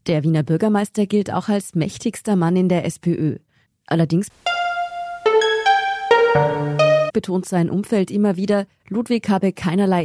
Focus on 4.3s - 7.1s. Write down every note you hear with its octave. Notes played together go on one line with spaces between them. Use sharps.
F5
A4
G#6
G5
A#4
D3
D#5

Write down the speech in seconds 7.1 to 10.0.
betont sein Umfeld immer wieder, Ludwig habe keinerlei